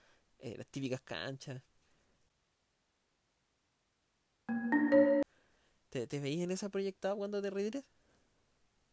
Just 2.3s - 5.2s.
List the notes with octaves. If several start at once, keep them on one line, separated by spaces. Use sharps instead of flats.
A#3
D4
C#5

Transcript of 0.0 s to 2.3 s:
eh, las típicas canchas.